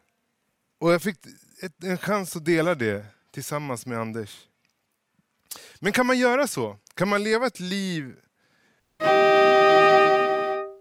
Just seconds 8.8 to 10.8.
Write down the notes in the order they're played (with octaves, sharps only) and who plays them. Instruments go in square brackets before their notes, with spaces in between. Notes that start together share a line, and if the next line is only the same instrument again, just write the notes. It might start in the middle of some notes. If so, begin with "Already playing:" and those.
[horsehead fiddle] G4 D#5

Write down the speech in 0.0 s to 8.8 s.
Och jag fick en chans att dela det tillsammans med Anders. Men kan man göra så? Kan man leva ett liv